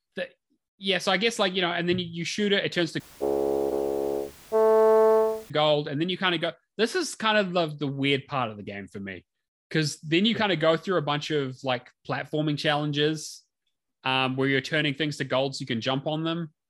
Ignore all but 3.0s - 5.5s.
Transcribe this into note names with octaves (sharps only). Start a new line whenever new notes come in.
C#2
C#2
A3